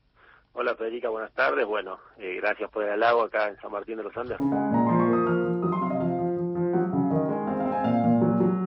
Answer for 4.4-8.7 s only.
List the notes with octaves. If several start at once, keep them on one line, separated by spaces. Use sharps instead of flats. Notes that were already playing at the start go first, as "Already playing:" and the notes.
Already playing: C#3
G#3 F#5
A#2 A#5
F3 C6
C#6
A#3
D#6
F3 F6
F3
F#3 D#6
C6
C3 F5
D#5
F3 F5
F3
F3
F3
F#3 F#5
C#3 F5
D#3 D#5
G#3
C4 F5
F5
C4
G#5
A#2 F5
A#2
F#3
F#3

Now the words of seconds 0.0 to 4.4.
Hola Federica, buenas tardes. Bueno, eh, gracias por el halago acá en San Martín de los Andes.